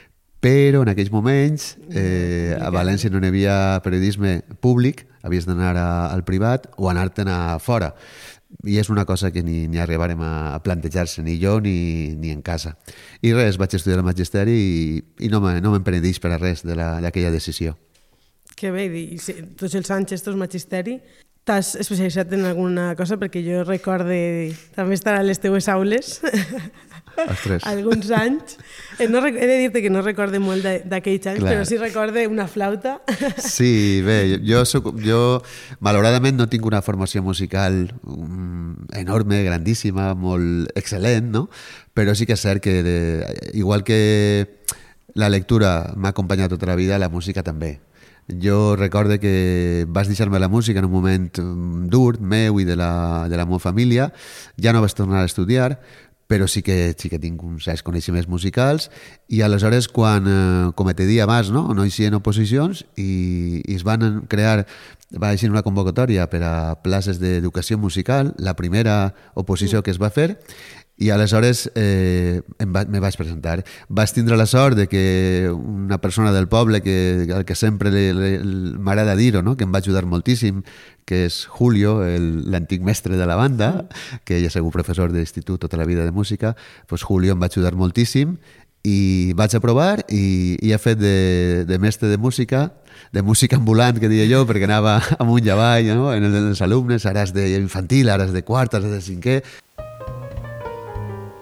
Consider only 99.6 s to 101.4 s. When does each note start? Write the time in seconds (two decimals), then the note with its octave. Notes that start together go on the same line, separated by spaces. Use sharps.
99.78 A#2 D#5
100.00 C5
100.07 B2
100.22 C#5
100.31 A2
100.37 A#2
100.44 D5
100.61 B4
100.65 A2 A#4
100.87 G#4
100.95 G#2
101.09 G4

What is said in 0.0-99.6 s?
però en aquells moments eh, a València no hi havia periodisme públic, havies d'anar al privat o anar-te'n a fora. I és una cosa que ni, ni arribarem a, plantejar-se, ni jo ni, ni en casa. I res, vaig estudiar el magisteri i, i no m'empenedix per a res d'aquella de decisió. Que bé, i tots els anys estos magisteri, t'has especialitzat en alguna cosa? Perquè jo recorde també estar a les teues aules Ostres. alguns anys. Eh, No, he de dir-te que no recorde molt d'aquells anys, Clar. però sí recorde una flauta. Sí, bé, jo, soc, jo malauradament no tinc una formació musical mm, enorme, grandíssima, molt excel·lent, no? però sí que és cert que, de, igual que la lectura m'ha acompanyat tota la vida, la música també. Jo recorde que vas deixar-me la música en un moment mm, dur, meu i de la, de la meva família, ja no vas tornar a estudiar, però sí que, sí que tinc uns certs coneixements musicals. I aleshores quan, eh, com te dia abans, no, no hi oposicions i, i es van crear, va així una convocatòria per a places d'educació musical, la primera oposició que es va fer i aleshores eh, em va, me vaig presentar. Vaig tindre la sort de que una persona del poble que, al que sempre m'agrada dir-ho, no? que em va ajudar moltíssim, que és Julio, el- l'antic mestre de la banda, que ell ha sigut professor d'institut tota la vida de música, doncs Julio em va ajudar moltíssim i vaig aprovar i, i he fet de, de mestre de música de música ambulant, que diria jo, perquè anava amunt i avall, no? en els alumnes, ara és d'infantil, ara és de quart, ara és de cinquè,